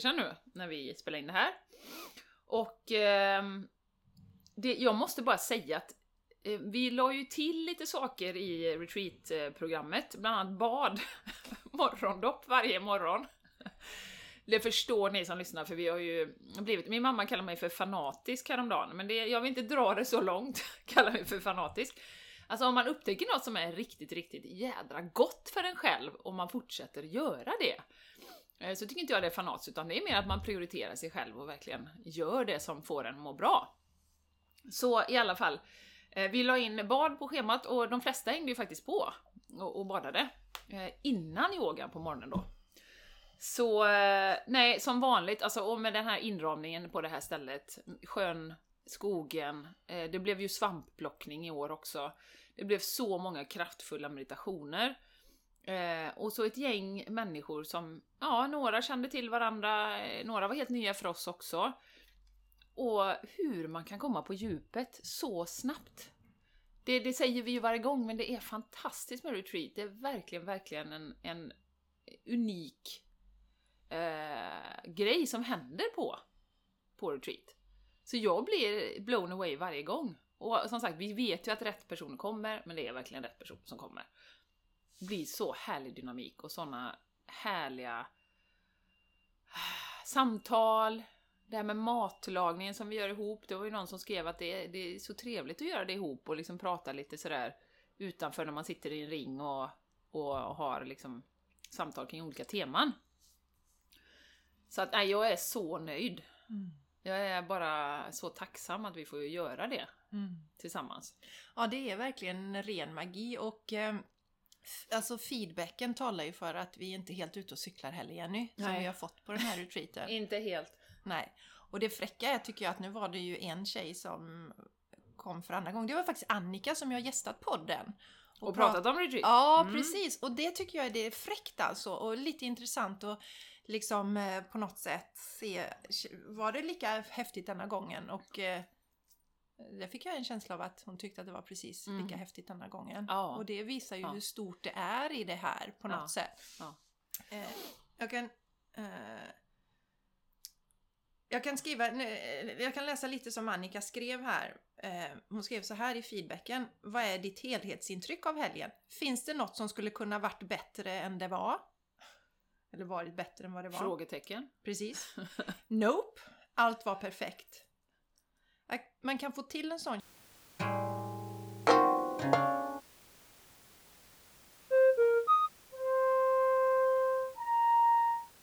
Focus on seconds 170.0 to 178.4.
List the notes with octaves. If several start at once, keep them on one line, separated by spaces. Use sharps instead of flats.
A2 G3 G#3
D#3 F3 G3 B3 C4 F#4
C#3 D#4
C#4 D4 A4 F5
C5
A#4
D#6
C5
A#5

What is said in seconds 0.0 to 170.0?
sedan nu, när vi spelade in det här. Och eh, det, jag måste bara säga att eh, vi la ju till lite saker i retreat-programmet, bland annat bad, morgondopp varje morgon. Det förstår ni som lyssnar, för vi har ju blivit... Min mamma kallar mig för fanatisk häromdagen, men det, jag vill inte dra det så långt, kalla mig för fanatisk. Alltså om man upptäcker något som är riktigt, riktigt jädra gott för en själv och man fortsätter göra det, eh, så tycker inte jag det är fanatiskt, utan det är mer att man prioriterar sig själv och verkligen gör det som får en må bra. Så i alla fall, eh, vi la in bad på schemat och de flesta hängde ju faktiskt på och, och badade eh, innan yogan på morgonen då. Så nej, som vanligt, alltså och med den här inramningen på det här stället, skön skogen, eh, det blev ju svampplockning i år också. Det blev så många kraftfulla meditationer. Eh, och så ett gäng människor som, ja, några kände till varandra, eh, några var helt nya för oss också. Och hur man kan komma på djupet så snabbt. Det, det säger vi ju varje gång, men det är fantastiskt med retreat. Det är verkligen, verkligen en, en unik eh, grej som händer på, på retreat. Så jag blir blown away varje gång. Och som sagt, vi vet ju att rätt person kommer, men det är verkligen rätt person som kommer. Det blir så härlig dynamik och såna härliga ah, samtal, det här med matlagningen som vi gör ihop, det var ju någon som skrev att det är, det är så trevligt att göra det ihop och liksom prata lite sådär utanför när man sitter i en ring och, och har liksom samtal kring olika teman. Så att nej, jag är så nöjd. Mm. Jag är bara så tacksam att vi får göra det tillsammans. Ja, det är verkligen ren magi och eh, alltså feedbacken talar ju för att vi inte är helt ute och cyklar heller Jenny, som Nej. vi har fått på den här retreaten. Inte helt. Nej. Och det fräcka är tycker jag att nu var det ju en tjej som kom för andra gången. Det var faktiskt Annika som jag gästat podden. Och pratat om retreat. Ja, precis. Och det tycker jag är det är fräckt alltså. Och lite intressant att liksom eh, på något sätt se, var det lika häftigt denna gången? Och eh, det fick jag en känsla av att hon tyckte att det var precis lika häftigt denna gången. Mm. Ja. Och det visar ju Ja. hur stort det är i det här på något Ja. sätt. Ja. Eh, jag kan... Eh, jag kan skriva, eh, jag kan läsa lite som Annika skrev här. Eh, hon skrev så här i feedbacken. Vad är ditt helhetsintryck av helgen? Finns det något som skulle kunna varit bättre än det var? Eller varit bättre än vad det var? Frågetecken. Precis. Nope. Allt var perfekt. Att Man kan få till en sån